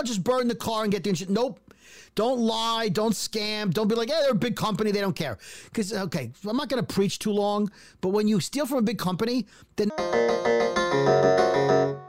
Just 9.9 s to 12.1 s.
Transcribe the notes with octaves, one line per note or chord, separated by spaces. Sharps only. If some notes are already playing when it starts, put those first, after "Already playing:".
Already playing: D#4
F3
A#2
F3
A#2
F3
F3 F4
C#3
F#2
F#2
F3 F#4
C#3
F#2